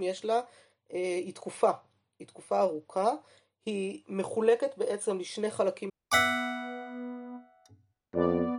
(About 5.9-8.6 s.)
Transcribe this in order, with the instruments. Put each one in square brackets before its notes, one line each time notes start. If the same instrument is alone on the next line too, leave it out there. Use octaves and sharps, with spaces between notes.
[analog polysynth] B3 [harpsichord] E5 F#5 D6
[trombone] F2 [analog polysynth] B3 D5